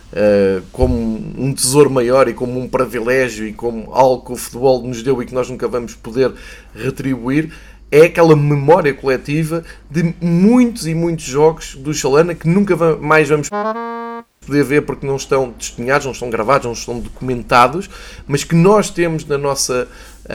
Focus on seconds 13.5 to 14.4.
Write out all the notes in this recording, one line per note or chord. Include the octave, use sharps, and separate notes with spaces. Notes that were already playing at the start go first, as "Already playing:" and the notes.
G#3
A3
A#3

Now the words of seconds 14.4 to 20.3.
poder ver porque não estão testemunhados, não estão gravados, não estão documentados, mas que nós temos na nossa